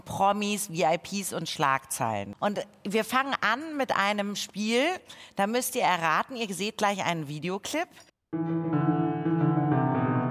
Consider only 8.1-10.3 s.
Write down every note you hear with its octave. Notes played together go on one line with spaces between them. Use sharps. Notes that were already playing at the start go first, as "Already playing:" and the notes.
E3
E3
E3
D3
E3
E3
D3
D3
C3
B2
C3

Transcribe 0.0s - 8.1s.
Promis, VIPs und Schlagzeilen. Und wir fangen an mit einem Spiel. Da müsst ihr erraten, ihr seht gleich einen Videoclip